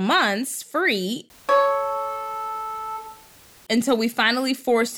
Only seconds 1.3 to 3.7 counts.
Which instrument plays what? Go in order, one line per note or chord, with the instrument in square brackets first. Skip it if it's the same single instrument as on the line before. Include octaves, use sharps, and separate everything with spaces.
[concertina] A4 [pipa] C#5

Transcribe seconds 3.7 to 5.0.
until we finally forced